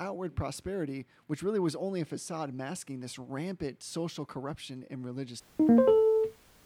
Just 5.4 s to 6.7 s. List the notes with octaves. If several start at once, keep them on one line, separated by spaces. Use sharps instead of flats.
D#4
A#3
C5
A4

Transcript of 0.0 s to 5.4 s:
outward prosperity, which really was only a facade masking this rampant social corruption and religious